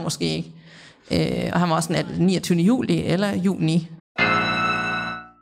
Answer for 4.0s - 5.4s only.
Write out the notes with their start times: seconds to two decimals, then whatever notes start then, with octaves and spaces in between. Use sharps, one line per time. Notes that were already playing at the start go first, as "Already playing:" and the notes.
4.18 A#1 G#2 F4 G#4 C5 F#5 E6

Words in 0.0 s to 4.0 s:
måske ikke. Øh, og han var også sådan, at 29. juli eller juni.